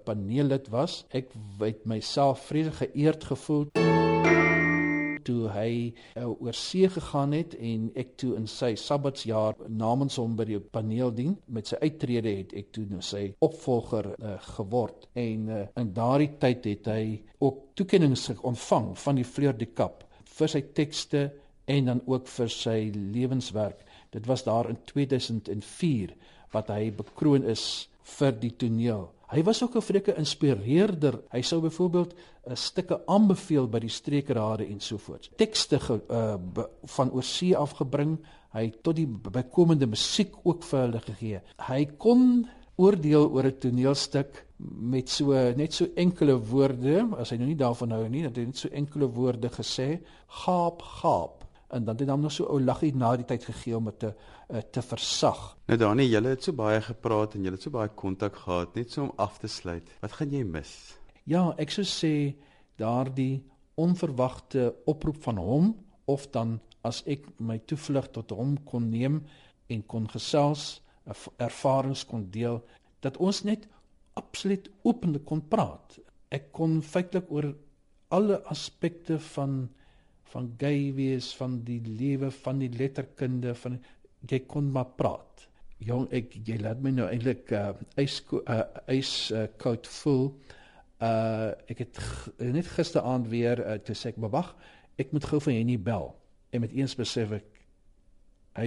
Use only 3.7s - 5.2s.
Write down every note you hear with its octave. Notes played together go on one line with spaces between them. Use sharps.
E2 A4 C#5 A5
D4 E4 F4 A#6 C7 D7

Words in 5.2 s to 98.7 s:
toe hy uh, oor see gegaan het en ek toe in sy Sabbatsjaar namens hom by die paneel dien. Met sy uittrede het ek toe nou sy opvolger uh, geword en uh, in daardie tyd het hy ook toekennings ontvang van die Fleur du Cap vir sy tekste en dan ook vir sy lewenswerk. Dit was daar in 2004 wat hy bekroon is vir die toneel. Hy was ook 'n vreeke inspireerder. Hy sou byvoorbeeld 'n uh, stukke aanbeveel by die streekrade en so voort. Tekste uh, van oorsee afgebring. Hy tot die bykomende musiek ook vir hulle gegee. Hy kon oordeel oor 'n toneelstuk met so net so enkele woorde, as hy nou nie daarvan hou nie, dat hy net so enkele woorde gesê, gaap, gaap en dan het hom nog so ou laggie na die tyd gegee om dit te uh, te versag. Nou Dani, julle het so baie gepraat en julle het so baie kontak gehad net so om af te sluit. Wat gaan jy mis? Ja, ek sou sê daardie onverwagte oproep van hom of dan as ek my toevlug tot hom kon neem en kon gesels, ervarings kon deel dat ons net absoluut openlik kon praat. Ek kon feitelik oor alle aspekte van van gay wees, van die lewe, van die letterkunde, van jy kon maar praat. Jong, ek jy laat my nou eintlik uh ys uh ys uh, koud voel. Uh ek het net gisteraand weer uh, toe sê ek bewag, ek moet gou vir Henny bel en met eens besef ek hy